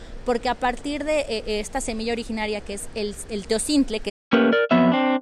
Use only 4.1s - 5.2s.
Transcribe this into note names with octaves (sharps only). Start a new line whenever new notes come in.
A3 A#3 C#4 G4 A#4 B4
A#4 D5
F2 F#3 B3 B4 E5
C4 D4